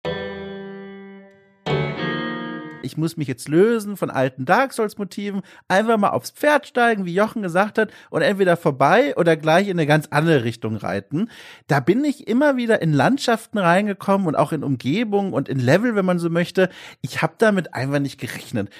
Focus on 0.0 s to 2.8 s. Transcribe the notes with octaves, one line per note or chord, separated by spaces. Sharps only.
E2 G3
D#2 D3 F#3 A3 C#4
D#3 F3 A#3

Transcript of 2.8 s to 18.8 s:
ich muss mich jetzt lösen von alten Dark Souls Motiven, einfach mal aufs Pferd steigen, wie Jochen gesagt hat, und entweder vorbei oder gleich in eine ganz andere Richtung reiten. Da bin ich immer wieder in Landschaften reingekommen und auch in Umgebungen und in Level, wenn man so möchte. Ich habe damit einfach nicht gerechnet.